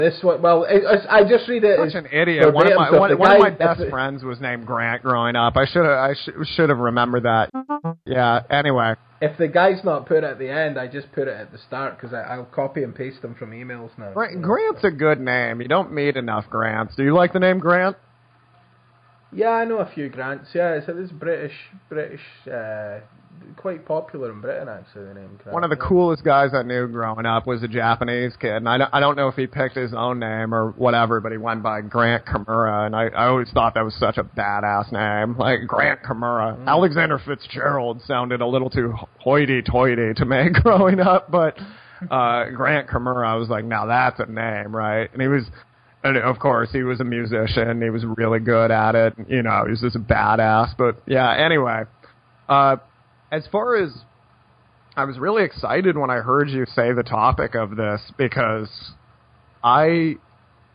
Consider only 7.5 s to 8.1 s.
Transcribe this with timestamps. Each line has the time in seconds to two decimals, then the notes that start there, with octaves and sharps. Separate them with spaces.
7.54 C4
7.69 D4
7.84 E3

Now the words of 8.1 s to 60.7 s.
Yeah. Anyway. If the guy's not put at the end, I just put it at the start because I'll copy and paste them from emails now. Grant, Grant's a good name. You don't meet enough Grants. Do you like the name Grant? Yeah, I know a few grants. Yeah, it's this British, British, uh, quite popular in Britain actually. The name. Grant. One of the coolest guys I knew growing up was a Japanese kid, and I don't, I don't know if he picked his own name or whatever, but he went by Grant Kimura, and I, I always thought that was such a badass name, like Grant Kimura. Mm. Alexander Fitzgerald sounded a little too hoity-toity to me growing up, but uh Grant Kimura, I was like, now that's a name, right? And he was. And of course, he was a musician. He was really good at it. You know, he was just a badass. But yeah, anyway, uh, as far as I was really excited when I heard you say the topic of this because I